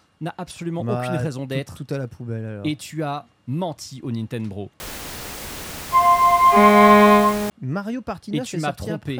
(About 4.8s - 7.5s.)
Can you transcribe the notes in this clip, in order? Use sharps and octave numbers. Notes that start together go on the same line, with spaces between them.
F5 C6
G#3